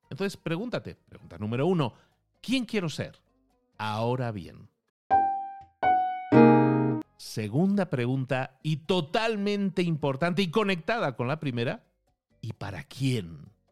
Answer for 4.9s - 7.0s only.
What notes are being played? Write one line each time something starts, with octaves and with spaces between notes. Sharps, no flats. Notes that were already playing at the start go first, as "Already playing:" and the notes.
G5
F#5
C3 A#3 D#4 G#4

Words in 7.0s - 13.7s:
Segunda pregunta y totalmente importante y conectada con la primera. ¿Y para quién